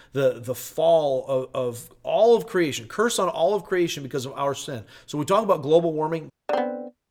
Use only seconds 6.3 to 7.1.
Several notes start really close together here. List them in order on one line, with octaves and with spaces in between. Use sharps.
D3 C4 B3